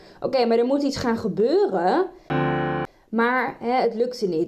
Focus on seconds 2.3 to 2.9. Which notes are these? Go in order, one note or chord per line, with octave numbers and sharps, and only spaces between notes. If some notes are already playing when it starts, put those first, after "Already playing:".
Already playing: D2 D3 F3 C4